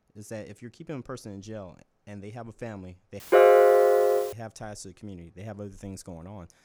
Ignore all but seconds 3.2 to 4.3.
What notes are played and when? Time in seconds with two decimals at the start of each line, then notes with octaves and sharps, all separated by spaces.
3.32 F#4 G#4 C5 D#5 F5 E6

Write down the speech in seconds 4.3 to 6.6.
have ties to the community, they have other things going on,